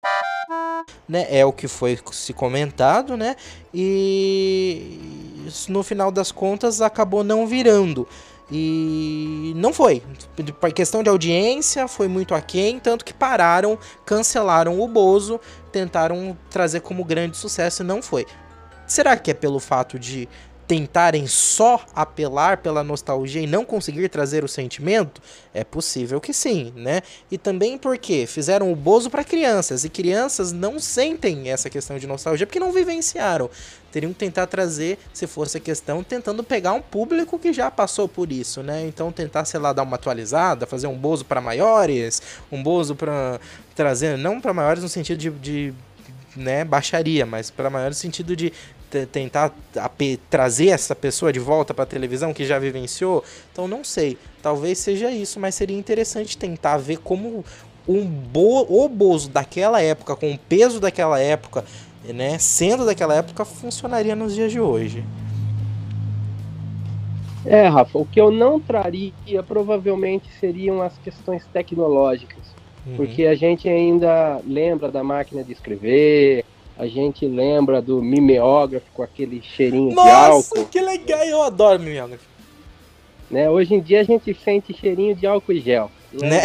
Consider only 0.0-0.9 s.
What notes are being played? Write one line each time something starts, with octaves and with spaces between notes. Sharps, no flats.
D5 D#5 F5 G5 B5
F5 G5
E4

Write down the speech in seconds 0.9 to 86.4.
né? É o que foi se comentado, né? E no final das contas acabou não virando. E não foi. Por questão de audiência, foi muito aquém, tanto que pararam, cancelaram o Bozo, tentaram trazer como grande sucesso e não foi. Será que é pelo fato de tentarem só apelar pela nostalgia e não conseguir trazer o sentimento? É possível que sim, né? E também porque fizeram o Bozo para crianças e crianças não sentem essa questão de nostalgia porque não vivenciaram. Teriam que tentar trazer, se fosse a questão, tentando pegar um público que já passou por isso, né? Então tentar, sei lá, dar uma atualizada, fazer um Bozo para maiores, um Bozo para trazer, não para maiores no sentido de, de né, baixaria, mas para maior sentido de tentar trazer essa pessoa de volta para a televisão que já vivenciou. Então não sei, talvez seja isso, mas seria interessante tentar ver como um bo o Bozo daquela época, com o peso daquela época, né, sendo daquela época, funcionaria nos dias de hoje. É, Rafa, o que eu não traria provavelmente seriam as questões tecnológicas, uhum. porque a gente ainda lembra da máquina de escrever, a gente lembra do mimeógrafo com aquele cheirinho Nossa, de álcool. Nossa, que legal, eu adoro mimeógrafo. Né, hoje em dia a gente sente cheirinho de álcool e gel, não é né?